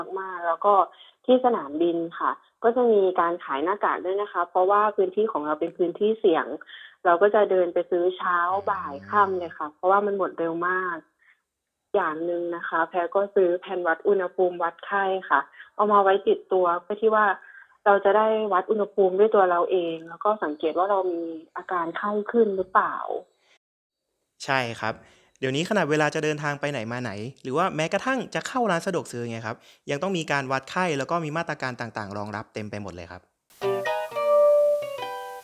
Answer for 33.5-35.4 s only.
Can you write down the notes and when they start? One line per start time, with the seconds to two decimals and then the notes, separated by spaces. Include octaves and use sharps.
33.62 B2 G3 F5
33.86 B4 D#5 G#5 A#5
34.11 A#3 D5
34.82 C#5
34.98 B4 G5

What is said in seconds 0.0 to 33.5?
มากๆ แล้วก็ที่สนามบินค่ะก็จะมีการขายหน้ากากด้วยนะคะ เพราะว่าพื้นที่ของเราเป็นพื้นที่เสี่ยงเราก็จะเดินไปซื้อเช้าบ่ายค่ำเลยค่ะ เพราะว่ามันหมดเร็วมากอย่างหนึ่งนะคะ แพรก็ซื้อแผ่นวัดอุณหภูมิวัดไข้ค่ะเอามาไว้ติดตัวเพื่อที่ว่าเราจะได้วัดอุณหภูมิด้วยตัวเราเอง แล้วก็สังเกตว่าเรามีอาการไข้ขึ้นหรือเปล่าใช่ครับเดี๋ยวนี้ขนาดเวลาจะเดินทางไปไหนมาไหนหรือว่าแม้กระทั่งจะเข้าร้านสะดวกซื้อไงครับยังต้องมีการวัดไข้แล้วก็มีมาตรการต่างๆ รองรับเต็มไปหมดเลยครับ